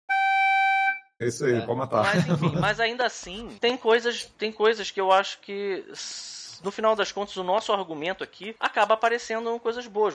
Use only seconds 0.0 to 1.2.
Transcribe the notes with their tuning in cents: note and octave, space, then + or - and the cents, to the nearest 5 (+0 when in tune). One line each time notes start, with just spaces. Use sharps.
G5 -15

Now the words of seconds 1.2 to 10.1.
É isso aí, pode matar. Mas enfim, mas ainda assim, tem coisas, tem coisas que eu acho que no final das contas o nosso argumento aqui acaba aparecendo coisas boas.